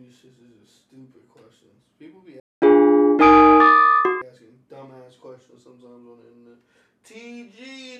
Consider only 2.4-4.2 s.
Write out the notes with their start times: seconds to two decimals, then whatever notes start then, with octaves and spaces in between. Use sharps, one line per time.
2.62 D4 F4 G#4
3.19 D#4 A#4 G#5 D#6 D7
3.60 D6 D#6 A6
4.05 F#4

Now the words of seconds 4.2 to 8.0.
asking dumbass questions sometimes on the internet. TG